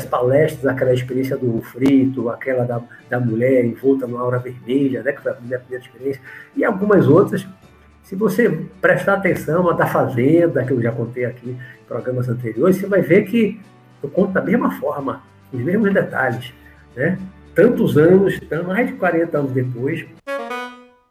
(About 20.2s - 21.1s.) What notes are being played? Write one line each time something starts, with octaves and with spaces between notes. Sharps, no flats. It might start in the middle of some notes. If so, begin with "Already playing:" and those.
C#4
A#3
B3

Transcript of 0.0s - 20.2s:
palestras aquela experiência do frito, aquela da, da mulher envolta numa aura vermelha, né, que foi a minha primeira experiência, e algumas outras. Se você prestar atenção, a da Fazenda, que eu já contei aqui em programas anteriores, você vai ver que eu conto da mesma forma, os mesmos detalhes. Né? Tantos anos, mais de 40 anos depois,